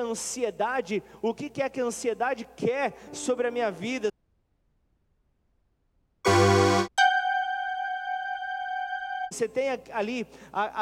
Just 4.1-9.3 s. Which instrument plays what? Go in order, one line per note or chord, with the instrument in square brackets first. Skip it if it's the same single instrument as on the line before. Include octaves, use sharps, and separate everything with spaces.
[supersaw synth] G2 F4 G4 B4 C#6
[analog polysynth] F#5 G5 G6